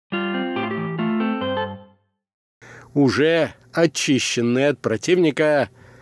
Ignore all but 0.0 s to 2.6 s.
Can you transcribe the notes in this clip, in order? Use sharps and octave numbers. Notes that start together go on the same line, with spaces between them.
G3 F4
C4
A2 G4
F4
G4
E3
A3 F4
C4 A4
G2 C5
A4